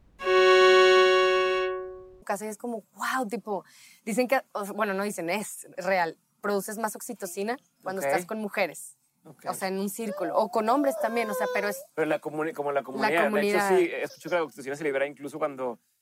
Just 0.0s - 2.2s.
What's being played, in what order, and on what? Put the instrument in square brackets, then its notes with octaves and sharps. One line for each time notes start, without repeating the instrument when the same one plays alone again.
[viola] F#4 C#5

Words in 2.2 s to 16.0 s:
casa y es como, wow, tipo, dicen que, bueno, no dicen, es real, produces más oxitocina cuando estás con mujeres. O sea, en un círculo. O con hombres también, o sea, pero es... Pero la como la comunidad. La comunidad. De hecho, sí, escucho que la oxitocina se libera incluso cuando